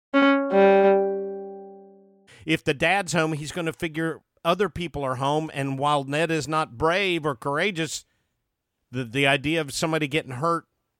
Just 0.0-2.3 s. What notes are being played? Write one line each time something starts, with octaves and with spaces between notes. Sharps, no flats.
C#4
G3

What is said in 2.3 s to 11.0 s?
If the dad's home, he's going to figure other people are home. And while Ned is not brave or courageous, the the idea of somebody getting hurt